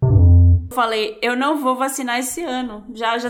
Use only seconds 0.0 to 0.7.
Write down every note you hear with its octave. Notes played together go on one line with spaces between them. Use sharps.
C3
G2
F2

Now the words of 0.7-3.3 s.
falei, eu não vou vacinar esse ano. Já já